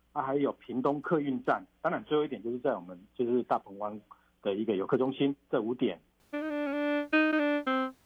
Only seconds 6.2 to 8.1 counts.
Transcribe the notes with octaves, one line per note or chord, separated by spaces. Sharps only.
D4
D#4
D4
C#4
D4
D#4
D#4
D4
C4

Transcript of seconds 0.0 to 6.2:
啊，还有屏东客运站，当然最后一点就是在我们就是大鹏湾的一个游客中心，这五点。